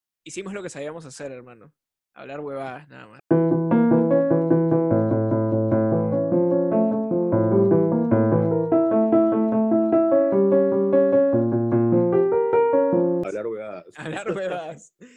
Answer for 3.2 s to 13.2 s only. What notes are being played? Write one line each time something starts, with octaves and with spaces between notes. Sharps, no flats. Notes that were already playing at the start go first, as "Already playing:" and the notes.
E3
E3
A#3
E3
C#4
E3
E3
E3
A2
A2
A2
A2
A2
E3
C#4
F3
C#4
A3
A3
F3
A2
G3
E3
A#3
A2
E3
A#4
E4
A3
E4
A3
A3
E4
E4
C#4
G3
C#4
G3
C#4
C#4
A#2
A#2
A#2
F3
G4
A#4
A#4
C#4
F3